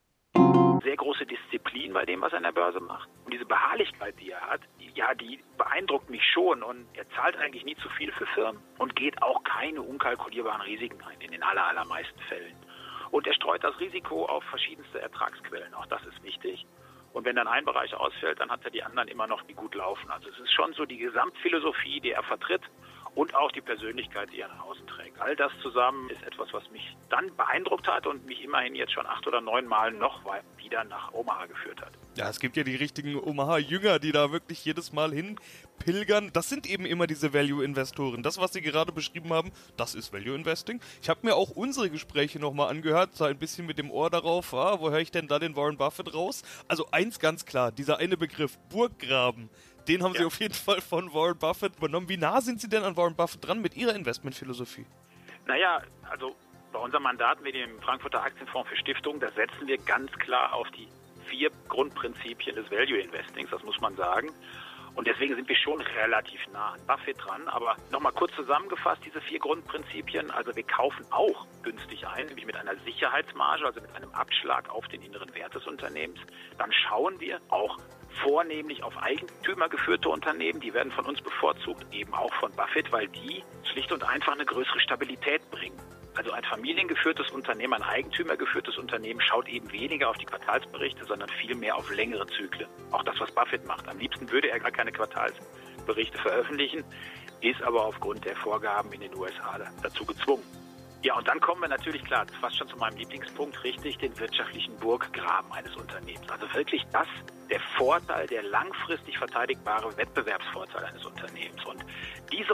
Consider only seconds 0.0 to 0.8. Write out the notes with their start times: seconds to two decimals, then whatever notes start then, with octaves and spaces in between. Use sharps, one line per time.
0.35 C#3 F#3 C4 F4
0.54 F4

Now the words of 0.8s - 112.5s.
sehr große Disziplin bei dem, was er an der Börse macht. Und diese Beharrlichkeit, die er hat, ja, die beeindruckt mich schon. Und er zahlt eigentlich nie zu viel für Firmen und geht auch keine unkalkulierbaren Risiken ein, in den aller, allermeisten Fällen. Und er streut das Risiko auf verschiedenste Ertragsquellen. Auch das ist wichtig. Und wenn dann ein Bereich ausfällt, dann hat er die anderen immer noch, die gut laufen. Also es ist schon so die Gesamtphilosophie, die er vertritt und auch die Persönlichkeit, die er nach außen trägt. All das zusammen ist etwas, was mich dann beeindruckt hat und mich immerhin jetzt schon acht oder neun Mal noch wieder nach Omaha geführt hat. Ja, es gibt ja die richtigen Omaha-Jünger, die da wirklich jedes Mal hin pilgern. Das sind eben immer diese Value-Investoren. Das, was Sie gerade beschrieben haben, das ist Value-Investing. Ich habe mir auch unsere Gespräche nochmal angehört, so ein bisschen mit dem Ohr darauf, ah, wo höre ich denn da den Warren Buffett raus? Also eins ganz klar, dieser eine Begriff, Burggraben, den haben ja. Sie auf jeden Fall von Warren Buffett übernommen. Wie nah sind Sie denn an Warren Buffett dran mit Ihrer Investmentphilosophie? Naja, also bei unserem Mandat mit dem Frankfurter Aktienfonds für Stiftungen, da setzen wir ganz klar auf die vier Grundprinzipien des Value Investings, das muss man sagen. Und deswegen sind wir schon relativ nah an Buffett dran. Aber nochmal kurz zusammengefasst, diese vier Grundprinzipien. Also wir kaufen auch günstig ein, nämlich mit einer Sicherheitsmarge, also mit einem Abschlag auf den inneren Wert des Unternehmens. Dann schauen wir auch vornehmlich auf Eigentümer geführte Unternehmen. Die werden von uns bevorzugt, eben auch von Buffett, weil die schlicht und einfach eine größere Stabilität bringen. Also ein familiengeführtes Unternehmen, ein eigentümergeführtes Unternehmen schaut eben weniger auf die Quartalsberichte, sondern vielmehr auf längere Zyklen. Auch das, was Buffett macht. Am liebsten würde er gar keine Quartalsberichte veröffentlichen, ist aber aufgrund der Vorgaben in den USA dazu gezwungen. Ja, und dann kommen wir natürlich klar, fast schon zu meinem Lieblingspunkt, richtig, den wirtschaftlichen Burggraben eines Unternehmens. Also wirklich das, der Vorteil, der langfristig verteidigbare Wettbewerbsvorteil eines Unternehmens. Und diese